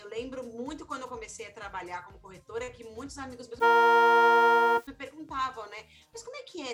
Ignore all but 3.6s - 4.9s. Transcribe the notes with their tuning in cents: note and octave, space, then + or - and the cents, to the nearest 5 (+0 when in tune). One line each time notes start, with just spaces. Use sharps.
A#3 +35 F4 +0 A#4 +0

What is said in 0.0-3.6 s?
É, eu lembro muito quando eu comecei a trabalhar como corretora que muitos amigos meus